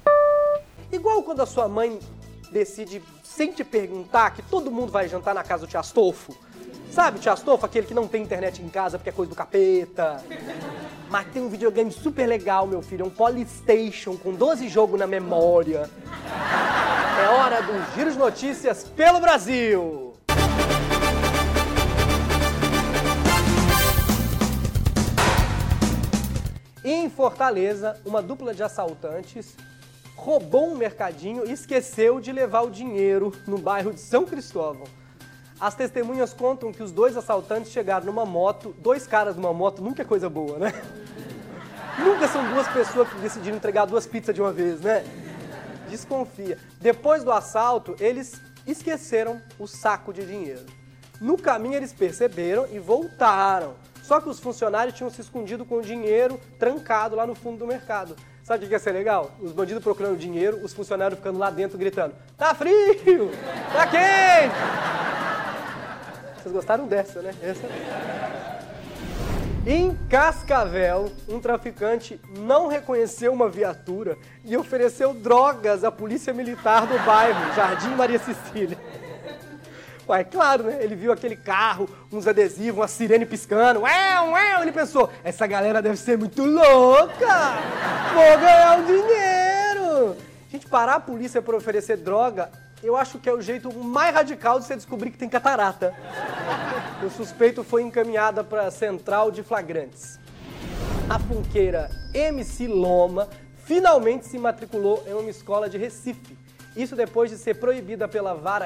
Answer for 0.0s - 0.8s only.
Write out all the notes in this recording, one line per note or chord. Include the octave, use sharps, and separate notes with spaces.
D5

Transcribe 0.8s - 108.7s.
Igual quando a sua mãe decide, sem te perguntar, que todo mundo vai jantar na casa do Tia Astolfo. Sabe o Tia Astolfo, aquele que não tem internet em casa porque é coisa do capeta? Mas tem um videogame super legal, meu filho, é um Polystation com 12 jogos na memória. É hora do Giro de Notícias pelo Brasil! Em Fortaleza, uma dupla de assaltantes roubou um mercadinho e esqueceu de levar o dinheiro no bairro de São Cristóvão. As testemunhas contam que os dois assaltantes chegaram numa moto, dois caras numa moto nunca é coisa boa, né? Nunca são duas pessoas que decidiram entregar duas pizzas de uma vez, né? Desconfia. Depois do assalto, eles esqueceram o saco de dinheiro. No caminho, eles perceberam e voltaram. Só que os funcionários tinham se escondido com o dinheiro trancado lá no fundo do mercado. Sabe o que ia ser legal? Os bandidos procurando dinheiro, os funcionários ficando lá dentro gritando: Tá frio! Tá quente! Vocês gostaram dessa, né? Essa. Em Cascavel, um traficante não reconheceu uma viatura e ofereceu drogas à polícia militar do bairro, Jardim Maria Cecília. Ué, claro, né? Ele viu aquele carro, uns adesivos, uma sirene piscando. Ué, ué, ele pensou, essa galera deve ser muito louca! Vou ganhar um dinheiro! Gente, parar a polícia por oferecer droga, eu acho que é o jeito mais radical de você descobrir que tem catarata. O suspeito foi encaminhado para a central de flagrantes. A funkeira MC Loma finalmente se matriculou em uma escola de Recife isso depois de ser proibida pela Vara